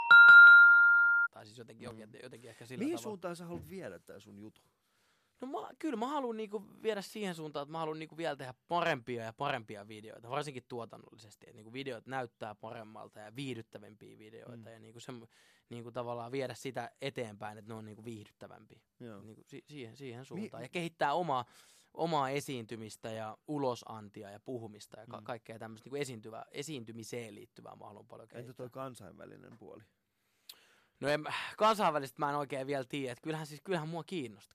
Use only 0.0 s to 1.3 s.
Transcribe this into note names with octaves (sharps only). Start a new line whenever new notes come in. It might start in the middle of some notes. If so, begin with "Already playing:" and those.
Already playing: A#5
F6
F6
F6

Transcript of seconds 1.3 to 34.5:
Tai siis jotenkin, Mm. jotenkin, jotenkin ehkä sillä Mihin tavalla. suuntaan sä haluat viedä tää sun jutu? No mä, kyllä mä haluan niinku viedä siihen suuntaan, että mä haluan niinku vielä tehdä parempia ja parempia videoita, varsinkin tuotannollisesti. Että niinku videot näyttää paremmalta ja viihdyttävämpiä videoita Mm. ja niinku se, niinku tavallaan viedä sitä eteenpäin, että ne on niinku viihdyttävämpiä. Joo. Niinku si- siihen, siihen suuntaan. ja kehittää omaa, omaa esiintymistä ja ulosantia ja puhumista ja ka- Mm. kaikkea tämmöistä niinku esiintyvää, esiintymiseen liittyvää mä haluan paljon Entä kehittää. toi kansainvälinen puoli? No en, kansainvälisesti mä en oikein vielä tiedä, että kyllähän, siis, kyllähän mua kiinnostaa.